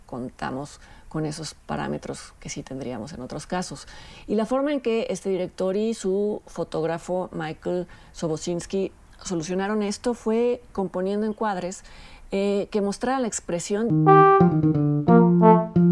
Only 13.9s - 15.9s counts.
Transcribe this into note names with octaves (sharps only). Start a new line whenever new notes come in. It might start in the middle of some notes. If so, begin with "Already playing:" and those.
Already playing: D#3
G4
F3
D#3
D#3
D3
F3 A#3
A3
F3